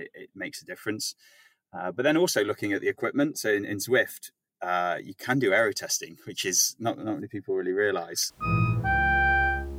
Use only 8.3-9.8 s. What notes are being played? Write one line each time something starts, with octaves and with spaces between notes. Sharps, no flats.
A#1 G#2 E3 D#6
C#2 G5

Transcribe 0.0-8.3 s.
it, it makes a difference. Uh, but then also looking at the equipment. So in, in Zwift, uh, you can do aero testing, which is not not many people really realise.